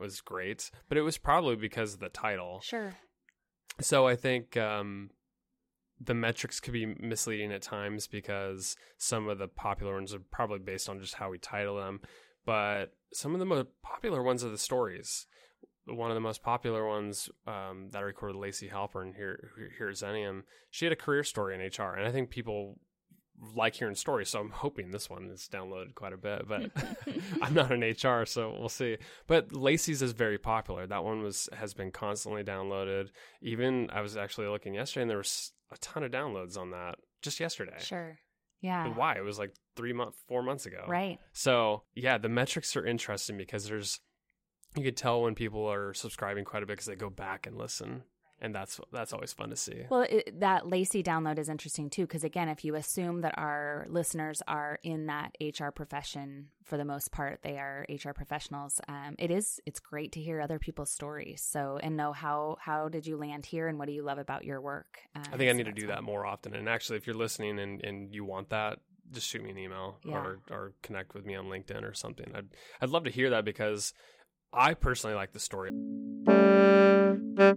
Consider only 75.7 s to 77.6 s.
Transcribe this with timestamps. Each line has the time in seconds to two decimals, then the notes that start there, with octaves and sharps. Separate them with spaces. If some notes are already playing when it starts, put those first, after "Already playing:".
Already playing: A3 C#4
76.28 G3 A3 C#4
77.38 G3